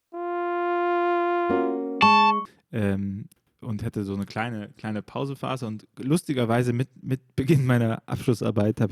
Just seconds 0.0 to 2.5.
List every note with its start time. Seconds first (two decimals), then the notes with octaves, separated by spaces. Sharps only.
0.14 F4
1.49 A#3 C#4 F#4
2.02 G#3 A5 C#6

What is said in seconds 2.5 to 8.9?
Ähm, und hätte so eine kleine, kleine Pausephase und lustigerweise mit, mit Beginn meiner Abschlussarbeit habe